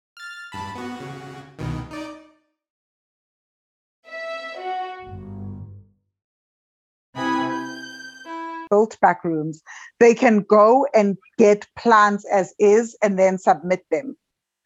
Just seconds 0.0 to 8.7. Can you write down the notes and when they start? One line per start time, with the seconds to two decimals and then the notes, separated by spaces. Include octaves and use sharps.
0.17 F6 A6
0.52 G2 A5 B5
0.75 B3 F#4
0.96 C#3 F#4
1.59 C2 B2 D#3
1.91 D#4 D5
4.08 E5
4.57 F#4
5.03 G1
7.15 C3 E4 B4 G#5 B5 D#6
7.47 G6
8.26 E4